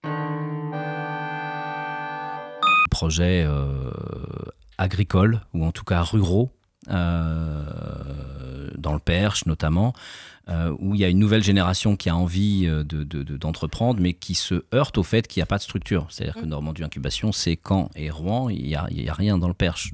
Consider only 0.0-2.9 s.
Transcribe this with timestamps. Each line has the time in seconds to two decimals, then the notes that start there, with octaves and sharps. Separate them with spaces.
0.04 D3 D#3
0.72 B3 D4 G5
2.63 D#6 D#7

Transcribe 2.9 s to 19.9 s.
projets euh, agricoles, ou en tout cas ruraux, euh, dans le Perche notamment, euh, où il y a une nouvelle génération qui a envie euh, de- de- de- d'entreprendre, mais qui se heurte au fait qu'il n'y a pas de structure. C'est-à-dire que Normandie Incubation, c'est Caen et Rouen, il n'y a, a rien dans le Perche.